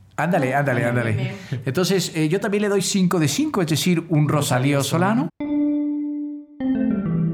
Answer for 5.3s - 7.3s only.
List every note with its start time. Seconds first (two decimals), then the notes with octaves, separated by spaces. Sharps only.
5.40 D4
6.60 C4
6.75 A3
6.91 G3
7.06 E3